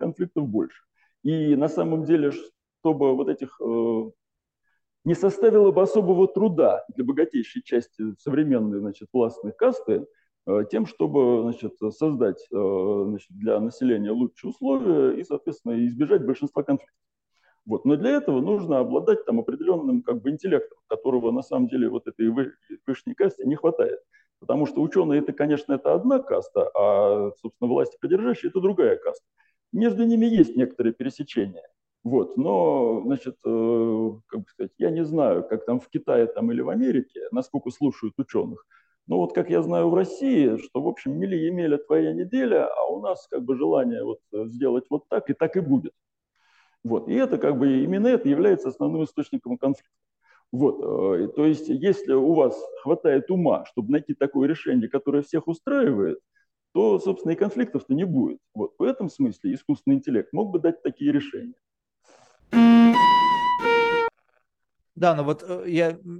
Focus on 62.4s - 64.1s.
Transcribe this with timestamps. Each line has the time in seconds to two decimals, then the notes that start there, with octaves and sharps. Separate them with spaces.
62.54 A#3
62.97 B5
63.61 A#4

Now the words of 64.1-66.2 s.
Да, но вот э, я